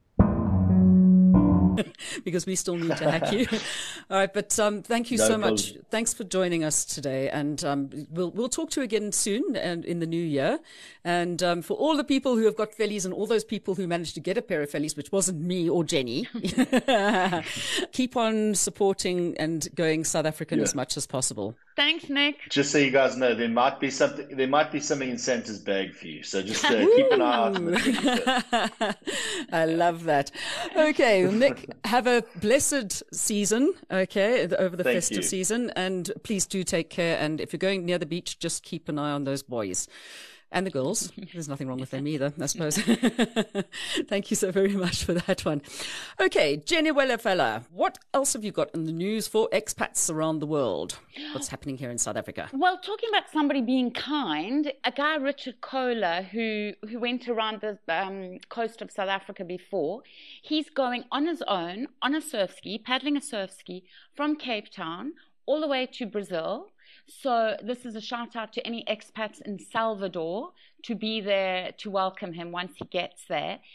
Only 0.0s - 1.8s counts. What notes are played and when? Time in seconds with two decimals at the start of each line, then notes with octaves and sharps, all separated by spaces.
0.19 E2 A2 G3 G#3
0.50 F#2
0.69 F#3
1.33 A#1 E3 C4 D4
1.51 F2 F#3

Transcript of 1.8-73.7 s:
because we still need to hack you. All right, but um, thank you no so much. Thanks for joining us today, and um, we'll we'll talk to you again soon and in the new year. And um, for all the people who have got vellies and all those people who managed to get a pair of vellies, which wasn't me or Jenny, keep on supporting and going South African yeah. as much as possible. Thanks, Nick. Just so you guys know, there might be something. There might be something in Santa's bag for you. So just uh, keep an eye out. I love that. Okay, Nick, have a blessed season. Okay, over the Thank festive you. season, and please do take care. And if you're going near the beach, just keep an eye on those boys and the girls. There's nothing wrong with them either, I suppose. Thank you so very much for that one. Okay, Jenny Wellerfella, what else have you got in the news for expats around the world? What's happening here in South Africa? Well, talking about somebody being kind, a guy, Richard Kohler, who, who went around the um, coast of South Africa before, he's going on his own on a surf ski, paddling a surf ski from Cape Town all the way to Brazil So this is a shout out to any expats in Salvador to be there to welcome him once he gets there.